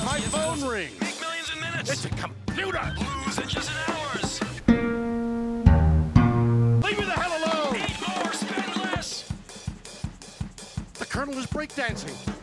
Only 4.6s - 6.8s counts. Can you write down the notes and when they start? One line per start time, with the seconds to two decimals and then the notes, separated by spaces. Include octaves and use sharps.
4.68 A#3
5.66 D#2
6.15 A#2